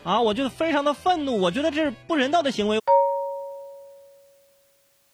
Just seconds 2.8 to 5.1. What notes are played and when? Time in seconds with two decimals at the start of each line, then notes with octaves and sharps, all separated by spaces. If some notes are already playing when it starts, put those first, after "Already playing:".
2.87 C#5 A#5